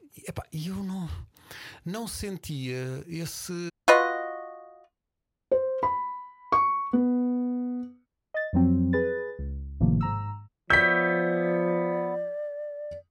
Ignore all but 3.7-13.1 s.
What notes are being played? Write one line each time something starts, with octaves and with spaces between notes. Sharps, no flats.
F4 F#4 B4 D#5
C5
B5
C#6
B3
D#5 A6
F2 F3 F#3 C4
G#4 B4 A6
C#2
G#1 A2 C3 D#3 F3 A#3
G#2 A#5 E6
F3 B3 C#5 D5 E5 G6 B6